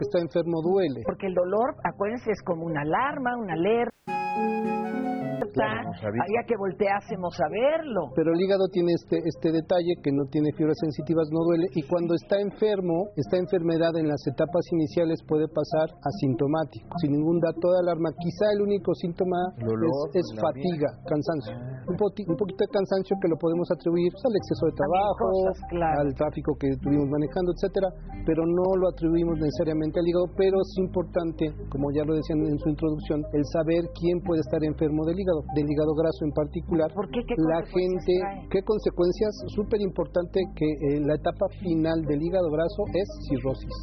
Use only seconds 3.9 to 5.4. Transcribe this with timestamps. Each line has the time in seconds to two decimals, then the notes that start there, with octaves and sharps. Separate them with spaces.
4.07 F#3 G#5
4.36 A3
4.64 F#3 G#5
4.83 F#5
4.93 C4
5.02 F#5
5.21 C#3 E5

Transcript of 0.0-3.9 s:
que está enfermo duele. Porque el dolor, acuérdense, es como una alarma, una alerta.